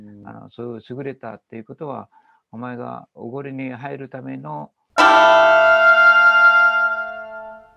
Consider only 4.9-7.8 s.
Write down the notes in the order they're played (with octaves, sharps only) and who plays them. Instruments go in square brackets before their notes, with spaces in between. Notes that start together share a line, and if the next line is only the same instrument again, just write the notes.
[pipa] A3 E4 G4 [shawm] F5